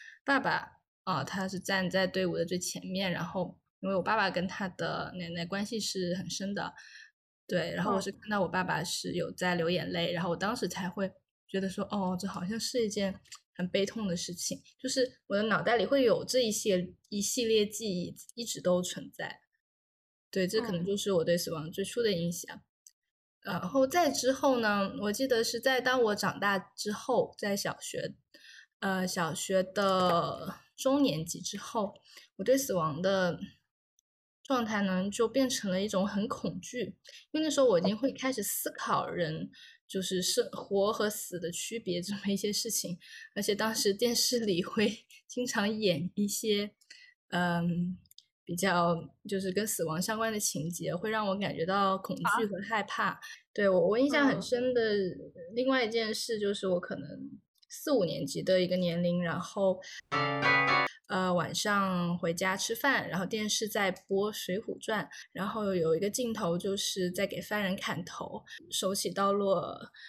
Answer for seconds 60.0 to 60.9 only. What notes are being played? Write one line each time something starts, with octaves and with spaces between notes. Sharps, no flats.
C#3 A4 D5 F5
G#4 B4 C#5 F5 G5
F#4 B4 C#5 D5 E5 F5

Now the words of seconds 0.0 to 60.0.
爸爸，啊，他是站在队伍的最前面，然后。因为我爸爸跟他的奶奶关系是很深的，对，然后我是看到我爸爸是有在流眼泪，然后我当时才会觉得说，哦，这好像是一件很悲痛的事情，就是我的脑袋里会有这一些一系列记忆一直都存在，对，这可能就是我对死亡最初的印象。然后再之后呢，我记得是在当我长大之后，在小学，呃，小学的中年级之后，我对死亡的。状态呢，就变成了一种很恐惧，因为那时候我已经会开始思考人就是生活和死的区别这么一些事情，而且当时电视里会经常演一些嗯比较就是跟死亡相关的情节，会让我感觉到恐惧和害怕。对我我印象很深的另外一件事就是我可能。四五年级的一个年龄，然后，